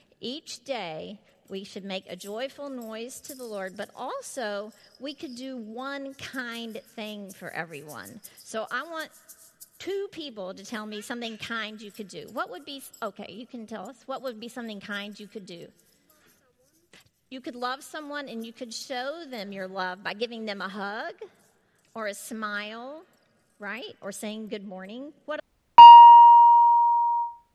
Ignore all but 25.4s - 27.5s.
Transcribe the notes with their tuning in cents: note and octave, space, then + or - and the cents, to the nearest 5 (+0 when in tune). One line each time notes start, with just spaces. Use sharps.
A#5 +20